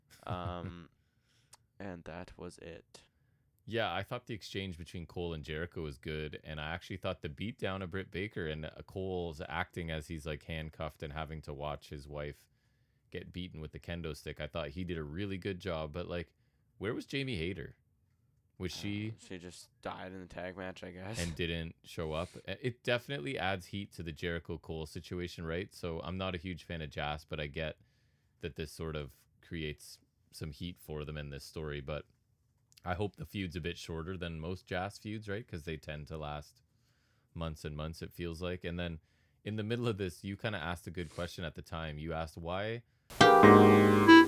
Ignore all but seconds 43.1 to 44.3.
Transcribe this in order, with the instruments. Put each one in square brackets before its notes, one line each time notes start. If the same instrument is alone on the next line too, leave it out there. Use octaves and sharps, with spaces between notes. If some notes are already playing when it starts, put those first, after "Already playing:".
[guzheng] G4 [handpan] G#4 A#4 B4 [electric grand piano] F5 G5
[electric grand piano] G#2 C6 A#6 [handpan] A#3 D4 F#4
[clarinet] E4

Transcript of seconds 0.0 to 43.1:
um, and that was it. Yeah, I thought the exchange between Cole and Jericho was good, and I actually thought the beatdown of Britt Baker and uh, Cole's acting as he's like handcuffed and having to watch his wife get beaten with the kendo stick. I thought he did a really good job, but like, where was Jamie Hayter? Was she Uh, she just died in the tag match, I guess. and didn't show up? It definitely adds heat to the Jericho Cole situation, right? So I'm not a huge fan of JAS, but I get that this sort of creates some heat for them in this story, but I hope the feud's a bit shorter than most JAS feuds, right? Because they tend to last months and months, it feels like. And then in the middle of this, you kind of asked a good question at the time. You asked, why